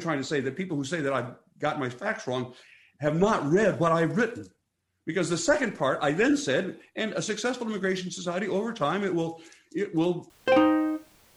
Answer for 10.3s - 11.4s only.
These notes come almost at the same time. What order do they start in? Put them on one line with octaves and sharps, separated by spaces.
C5 G5 D#4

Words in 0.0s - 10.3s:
trying to say that people who say that I've got my facts wrong have not read what I've written. Because the second part, I then said, and a successful immigration society over time, it will it will,